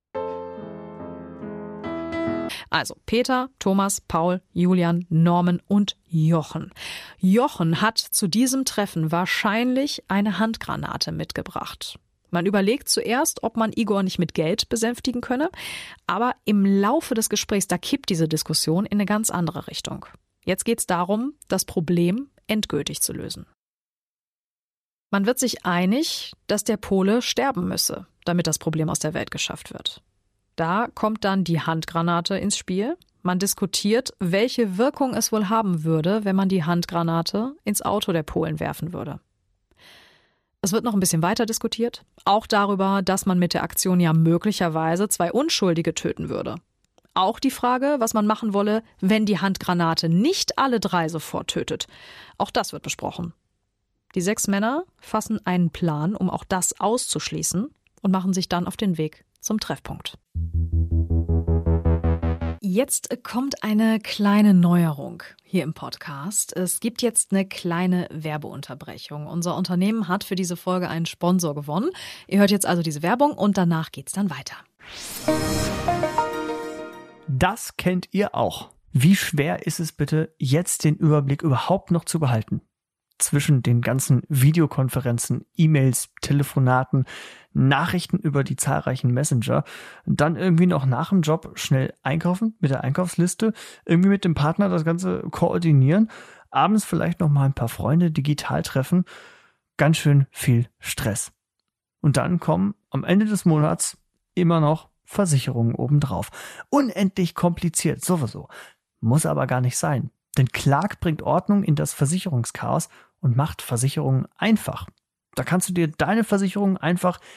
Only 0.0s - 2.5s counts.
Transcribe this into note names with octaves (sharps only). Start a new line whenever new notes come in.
F2 A4 C5
E3 G#3
F2
E3 G#3
E2 E4
E4
B2 G#3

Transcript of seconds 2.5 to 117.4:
Also Peter, Thomas, Paul, Julian, Norman und Jochen. Jochen hat zu diesem Treffen wahrscheinlich eine Handgranate mitgebracht. Man überlegt zuerst, ob man Igor nicht mit Geld besänftigen könne, aber im Laufe des Gesprächs, da kippt diese Diskussion in eine ganz andere Richtung. Jetzt geht es darum, das Problem endgültig zu lösen. Man wird sich einig, dass der Pole sterben müsse, damit das Problem aus der Welt geschafft wird. Da kommt dann die Handgranate ins Spiel. Man diskutiert, welche Wirkung es wohl haben würde, wenn man die Handgranate ins Auto der Polen werfen würde. Es wird noch ein bisschen weiter diskutiert, auch darüber, dass man mit der Aktion ja möglicherweise zwei Unschuldige töten würde. Auch die Frage, was man machen wolle, wenn die Handgranate nicht alle drei sofort tötet. Auch das wird besprochen. Die sechs Männer fassen einen Plan, um auch das auszuschließen und machen sich dann auf den Weg zum Treffpunkt. Jetzt kommt eine kleine Neuerung hier im Podcast. Es gibt jetzt eine kleine Werbeunterbrechung. Unser Unternehmen hat für diese Folge einen Sponsor gewonnen. Ihr hört jetzt also diese Werbung und danach geht's dann weiter. Das kennt ihr auch. Wie schwer ist es bitte, jetzt den Überblick überhaupt noch zu behalten? Zwischen den ganzen Videokonferenzen, E-Mails, Telefonaten, Nachrichten über die zahlreichen Messenger, dann irgendwie noch nach dem Job schnell einkaufen mit der Einkaufsliste, irgendwie mit dem Partner das Ganze koordinieren, abends vielleicht noch mal ein paar Freunde digital treffen. Ganz schön viel Stress. Und dann kommen am Ende des Monats immer noch Versicherungen obendrauf. Unendlich kompliziert, sowieso. Muss aber gar nicht sein. Denn Clark bringt Ordnung in das Versicherungschaos und macht Versicherungen einfach. Da kannst du dir deine Versicherungen einfach